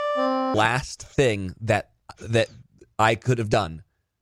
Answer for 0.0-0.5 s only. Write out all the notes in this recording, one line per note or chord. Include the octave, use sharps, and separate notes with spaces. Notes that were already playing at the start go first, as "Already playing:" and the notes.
Already playing: D5
C4